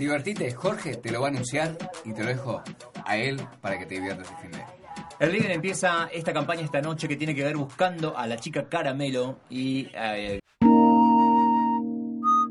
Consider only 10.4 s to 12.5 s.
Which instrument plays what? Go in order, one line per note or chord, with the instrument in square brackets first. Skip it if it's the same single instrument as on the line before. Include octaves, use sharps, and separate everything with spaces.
[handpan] A#3 C#4 D#4 [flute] A#5
[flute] D#6